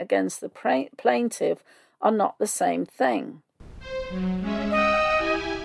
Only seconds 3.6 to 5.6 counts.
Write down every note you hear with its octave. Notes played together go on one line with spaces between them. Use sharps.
C5
F#3
G#3 C#4 E5
D#5 F#5 G5 E6
E4 G4 G#5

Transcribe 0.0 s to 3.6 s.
against the plaintiff are not the same thing.